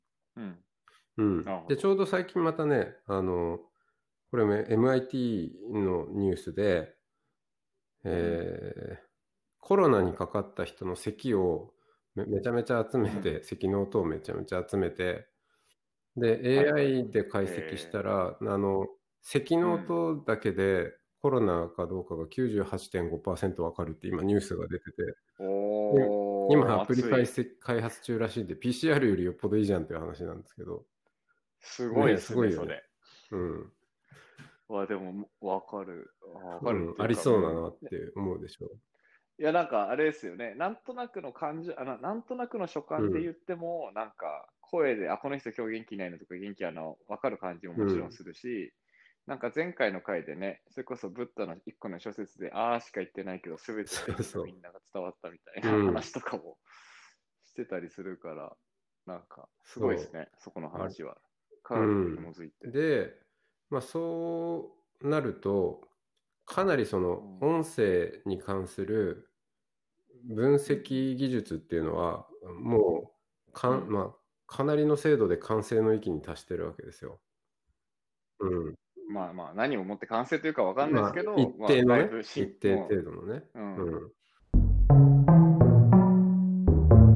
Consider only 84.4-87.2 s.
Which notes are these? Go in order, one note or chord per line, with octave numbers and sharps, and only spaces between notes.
F#1
C#3
E3
A#2
F#3
D#2
A2